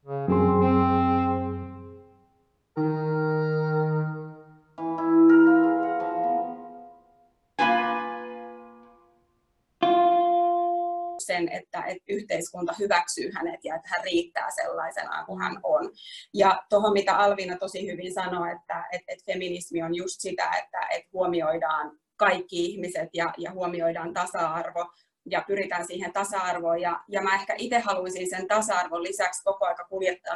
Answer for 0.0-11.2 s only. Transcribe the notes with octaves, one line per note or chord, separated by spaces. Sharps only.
C#3
F#2 C4 G#4 C6
C4
D#3 A#4
E3
E4
A#4
F4
G#4
F#5
F3
B3
A#3 F4 B4 G#5
F4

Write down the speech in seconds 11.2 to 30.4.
sen, että, että yhteiskunta hyväksyy hänet ja että hän riittää sellaisena kuin hän on. Ja tuohon, mitä Alvina tosi hyvin sanoi, että, että, että feminismi on just sitä, että, että huomioidaan kaikki ihmiset ja, ja huomioidaan tasa-arvo ja pyritään siihen tasa-arvoon. Ja, ja mä ehkä itse haluaisin sen tasa-arvon lisäksi koko aika kuljettaa